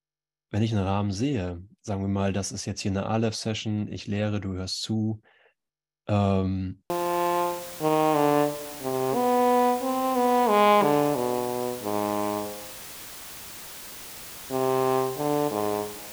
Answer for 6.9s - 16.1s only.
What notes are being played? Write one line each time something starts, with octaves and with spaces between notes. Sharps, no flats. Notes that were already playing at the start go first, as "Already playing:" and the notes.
Already playing: F3
D#3
D3
C3
B3
C4
B3
G#3
D3
B2
G#2
C3
D3
G#2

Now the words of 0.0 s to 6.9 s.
wenn ich einen Rahmen sehe, sagen wir mal, das ist jetzt hier eine Aleph-Session, ich lehre, du hörst zu. Ähm,